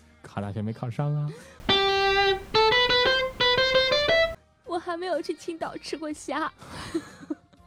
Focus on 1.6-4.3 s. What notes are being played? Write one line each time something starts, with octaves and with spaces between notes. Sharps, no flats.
G4
A4
B4
B4
C5
B4
C5
C5
D5
E5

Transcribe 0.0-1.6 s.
考大学没考上啊？